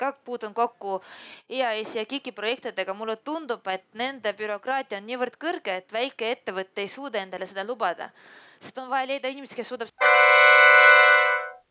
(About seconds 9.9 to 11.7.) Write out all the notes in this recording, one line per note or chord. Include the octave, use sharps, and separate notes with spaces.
B4 C5 D5 E5 F#5